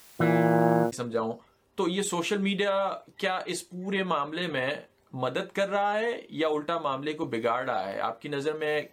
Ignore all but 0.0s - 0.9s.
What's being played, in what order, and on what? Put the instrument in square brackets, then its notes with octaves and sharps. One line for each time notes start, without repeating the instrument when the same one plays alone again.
[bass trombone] A#2 [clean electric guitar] E3